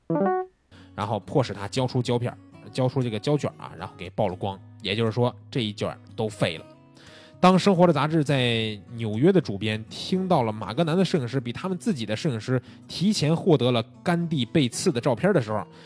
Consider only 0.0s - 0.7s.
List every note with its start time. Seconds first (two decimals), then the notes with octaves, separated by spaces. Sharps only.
0.10 E3
0.15 D4
0.20 G3
0.26 F#4